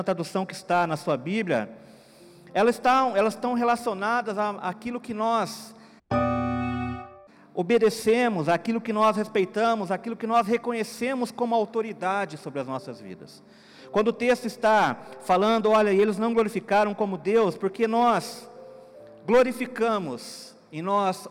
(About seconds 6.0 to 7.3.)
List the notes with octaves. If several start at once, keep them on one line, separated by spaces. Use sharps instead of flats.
E2 A#2 B3 F#4 D5 G5 D#6